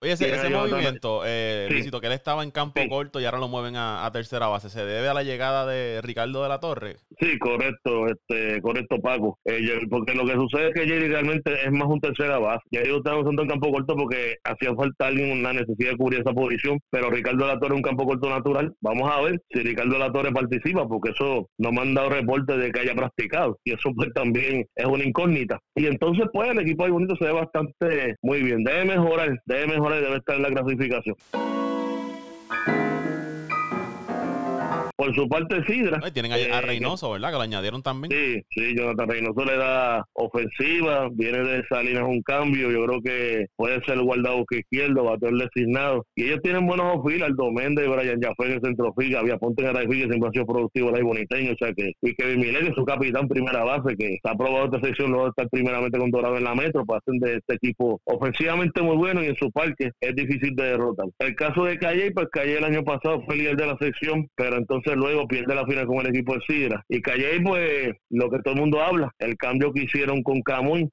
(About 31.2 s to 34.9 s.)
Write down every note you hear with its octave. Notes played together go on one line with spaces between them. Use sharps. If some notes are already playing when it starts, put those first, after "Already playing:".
G3 A3 C#4 E4 B4 A#5 C#6
D#6 F#6 G#6 A6 D7
D2 D#3 C4 G#4 F5 B6
D#3
D#6 B6 D7
F1 F#2 A#2
F3 A#3 B3 C#4 D#4
C3 F3 A#3 C4 D4
F3 C4 G4 E5
E2 A2 D#5 F#6
D#2 E3 G4 A#5 D6 D#6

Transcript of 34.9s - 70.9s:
Por su parte Sidra. tienen a, eh, Reynoso, ¿verdad? Que lo añadieron también. Sí, sí, Jonathan Reynoso le da ofensiva, viene de Salinas un cambio, yo creo que puede ser el guardado que izquierdo, batear designado. Y ellos tienen buenos ofiles, Aldo Méndez, Brian Jaffe en el centrofil, había Ponte en el que siempre ha sido productivo el boniteño, o sea que, y Kevin Miller, su capitán primera base, que está aprobado esta sección luego estar primeramente con Dorado en la Metro, para hacer de este equipo ofensivamente muy bueno y en su parque es difícil de derrotar. El caso de Calle, pues Calle el año pasado fue líder de la sección, pero entonces luego pierde la final con el equipo de Sidra. Y Calle, pues lo que todo el mundo habla, el cambio que hicieron con Camuy,